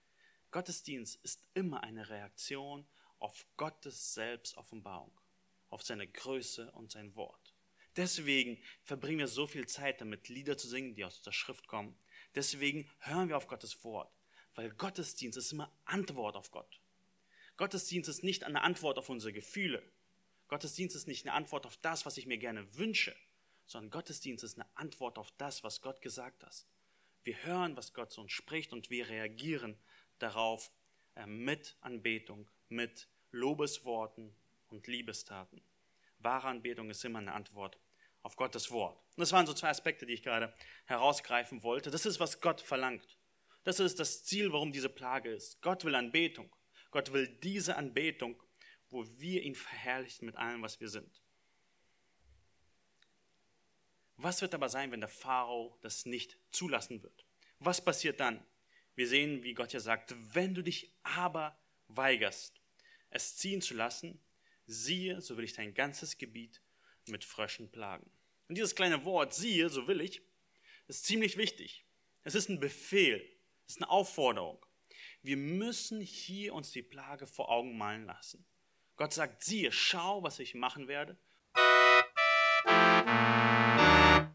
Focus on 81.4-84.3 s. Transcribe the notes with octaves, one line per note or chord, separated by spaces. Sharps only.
F#4 B4 D#5 E5 D#6
D5 E5
F3 A3 E4 G4
A#2 A3
D#2 F#3 D4 A5 A#5